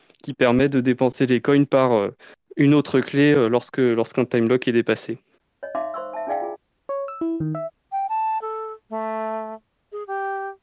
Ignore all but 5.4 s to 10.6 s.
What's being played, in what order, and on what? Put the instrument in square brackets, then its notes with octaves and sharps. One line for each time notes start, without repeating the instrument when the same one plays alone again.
[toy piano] C#5 D#5
D#4 E5 F5 C6 D6
C5 C6 C#6 E6
E5 A5
D4 E4 G#4 D5 F5 G5
F4 G#4
[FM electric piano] C#5
E6
E4
D#3
E5
[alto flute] G5
A5
A4
A3
G#4
G4